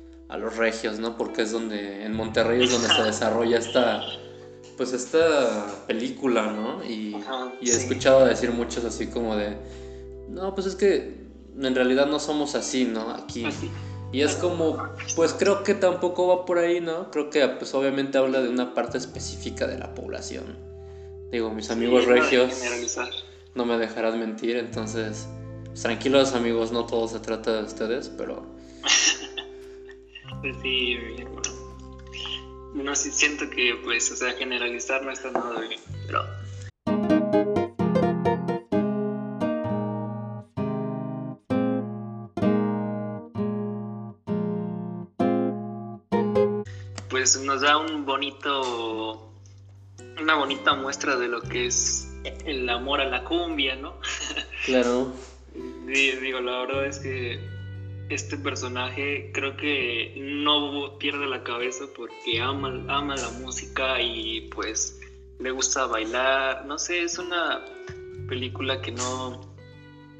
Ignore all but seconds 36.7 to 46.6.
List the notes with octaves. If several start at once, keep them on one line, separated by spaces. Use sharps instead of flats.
C3 G#3 A#3 D#4
F4
A#3 D#4
D#4 G#4
F4 A#4
C3 F3 G#3 F4 A#4
C5
F4 A#4
F4 A#4
F4 A#4
C3 G#3 D#4 G#4
A#3 D#4
A#2
G#3
C3 D#3 G#3
A#2 G#3 C4
F4
A#2 G#3 A#3 D#4
A#2 G#3
A#2 F3 G#3
A#2 G#3 C4 F4
A#2 G#3 F4 A#4
G#4 C5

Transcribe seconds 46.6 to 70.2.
pues nos da un bonito, una bonita muestra de lo que es el amor a la cumbia, ¿no? Claro. digo, la verdad es que este personaje creo que no pierde la cabeza porque ama, ama la música y pues le gusta bailar. No sé, es una película que no